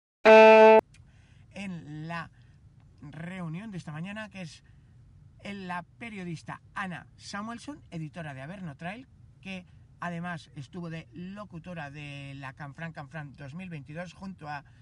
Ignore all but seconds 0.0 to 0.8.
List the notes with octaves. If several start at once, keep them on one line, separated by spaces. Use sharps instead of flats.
A3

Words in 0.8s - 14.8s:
en la reunión de esta mañana, que es la periodista Ana Samuelson, editora de Averno Trail, que además estuvo de locutora de la Canfran Canfran 2022 junto a